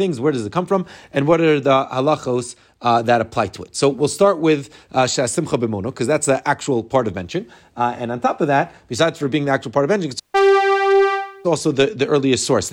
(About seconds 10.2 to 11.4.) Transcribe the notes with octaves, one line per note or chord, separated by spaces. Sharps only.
G4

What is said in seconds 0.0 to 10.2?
things, where does it come from, and what are the halachos uh, that apply to it. So we'll start with uh, simcha bimono because that's the actual part of mention. Uh, and on top of that, besides for being the actual part of mention, it's